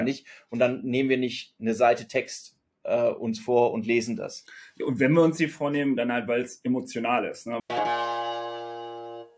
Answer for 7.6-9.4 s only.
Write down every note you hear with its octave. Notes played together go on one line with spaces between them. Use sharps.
A#2
G#2
A#2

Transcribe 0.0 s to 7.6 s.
oder nicht. Und dann nehmen wir nicht eine Seite Text äh, uns vor und lesen das. Und wenn wir uns die vornehmen, dann halt, weil es emotional ist, ne?